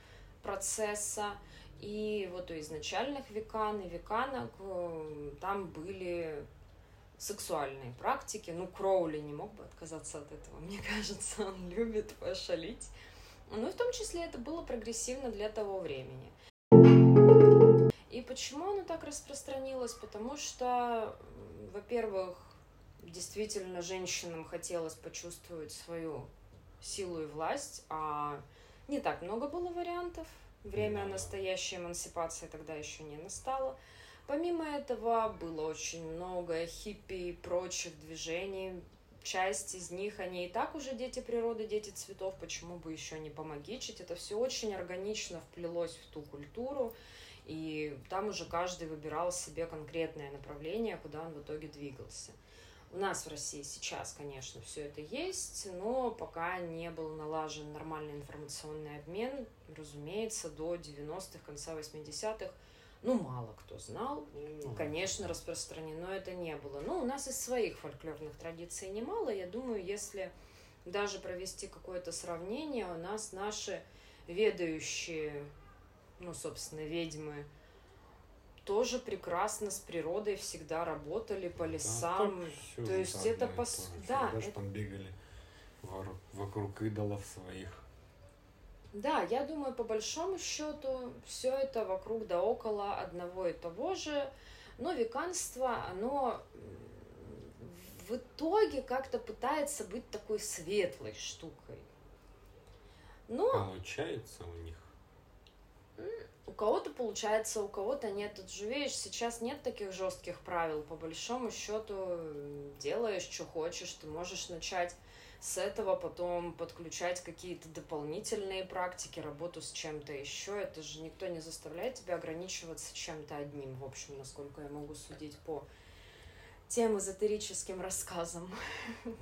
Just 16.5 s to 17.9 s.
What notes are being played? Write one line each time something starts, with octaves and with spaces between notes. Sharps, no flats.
C3 F3 A3 A4
G#4
A4
G#4
A4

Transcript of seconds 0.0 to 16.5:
процесса. И вот у изначальных векан и веканок э, там были сексуальные практики. Ну, Кроули не мог бы отказаться от этого, мне кажется, он любит пошалить. Ну и в том числе это было прогрессивно для того времени.